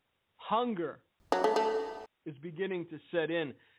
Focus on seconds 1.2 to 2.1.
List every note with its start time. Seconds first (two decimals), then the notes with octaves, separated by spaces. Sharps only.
1.32 F#3
1.44 A3
1.56 A3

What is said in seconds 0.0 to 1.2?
Hunger